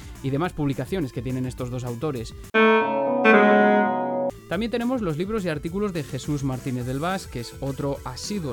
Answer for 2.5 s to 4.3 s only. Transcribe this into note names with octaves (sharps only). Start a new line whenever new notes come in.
A3 D#4
C#3
B3
A3
F#3 G#3
D#4
C#3
C#3